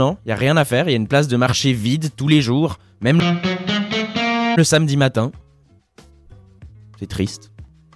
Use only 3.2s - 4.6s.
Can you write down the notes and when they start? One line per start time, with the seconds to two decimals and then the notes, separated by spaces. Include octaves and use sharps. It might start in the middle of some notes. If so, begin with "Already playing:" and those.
3.21 F3
3.44 F#3
3.69 G#3
3.92 A3
4.16 A#3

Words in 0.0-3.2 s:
non, il y a rien à faire. Il y a une place de marché vide tous les jours, même